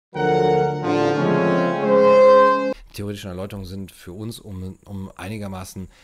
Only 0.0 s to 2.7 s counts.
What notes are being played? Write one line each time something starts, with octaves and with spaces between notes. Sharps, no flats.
D2 D3 F3 F#3 A#4 F#5
A1 D3 F3
C#3 F3 G#3 A3 C4 C#4
G#3 C#4 G#4 C5